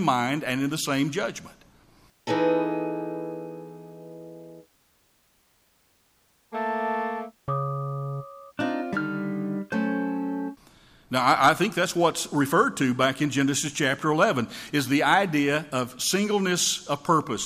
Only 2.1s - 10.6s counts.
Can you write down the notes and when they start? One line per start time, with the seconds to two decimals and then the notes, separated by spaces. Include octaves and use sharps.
2.27 E3 B3 D#4 G#4 A4
6.53 A3 A#3 A5
7.48 C#3 C#5 D6 D#6
8.59 C4 D4 D#4 F4 D5
8.93 D3 D#3 G3 D#4 F6
9.72 F#3 A3 C#4 A4 C5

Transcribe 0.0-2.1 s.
mind and in the same judgment.